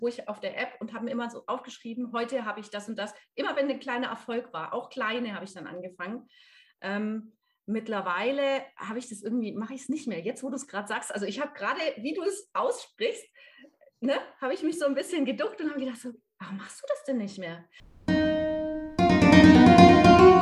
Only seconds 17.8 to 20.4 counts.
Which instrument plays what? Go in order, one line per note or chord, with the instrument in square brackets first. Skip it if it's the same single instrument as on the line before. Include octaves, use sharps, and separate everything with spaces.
[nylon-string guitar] D#4
F4
D#4
D4
D#4
D#4
B3
F4
F4
D#4
F4
F#4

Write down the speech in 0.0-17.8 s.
wo ich auf der App und habe mir immer so aufgeschrieben, heute habe ich das und das. Immer wenn ein kleiner Erfolg war, auch kleine habe ich dann angefangen. Ähm, mittlerweile habe ich das irgendwie, mache ich es nicht mehr. Jetzt, wo du es gerade sagst, also ich habe gerade, wie du es aussprichst, ne, habe ich mich so ein bisschen geduckt und habe gedacht, so, warum machst du das denn nicht mehr?